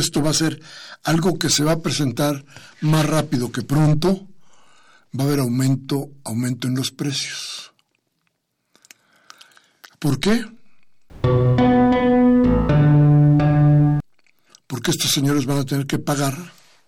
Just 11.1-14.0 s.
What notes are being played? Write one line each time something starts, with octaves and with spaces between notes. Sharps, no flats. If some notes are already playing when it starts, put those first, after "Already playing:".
B2
B3
B3
A1
D3
D3